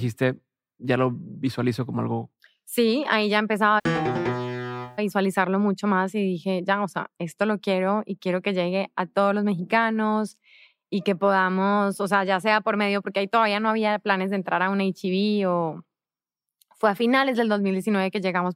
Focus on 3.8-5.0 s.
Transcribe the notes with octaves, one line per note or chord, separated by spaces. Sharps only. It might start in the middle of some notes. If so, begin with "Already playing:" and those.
E3
D#3
B2
F3
B2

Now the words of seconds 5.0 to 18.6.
a visualizarlo mucho más y dije, ya, o sea, esto lo quiero y quiero que llegue a todos los mexicanos y que podamos, o sea, ya sea por medio, porque ahí todavía no había planes de entrar a un HIV o fue a finales del 2019 que llegamos